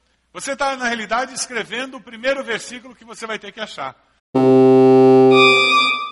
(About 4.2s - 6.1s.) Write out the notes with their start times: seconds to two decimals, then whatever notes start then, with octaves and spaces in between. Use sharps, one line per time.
4.35 C3
5.31 D6 D#6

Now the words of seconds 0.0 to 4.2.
Você está, na realidade, escrevendo o primeiro versículo que você vai ter que achar.